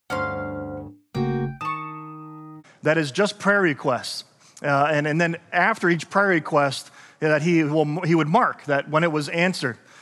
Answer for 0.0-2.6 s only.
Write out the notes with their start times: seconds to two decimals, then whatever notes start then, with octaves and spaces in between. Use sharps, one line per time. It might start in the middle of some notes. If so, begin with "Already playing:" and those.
0.10 D2 G2 C#4 C5 F5 F#5 C6
1.15 G1 C#3 A3 A#3 F#4 G5
1.61 D#3 A5 C#6 D#6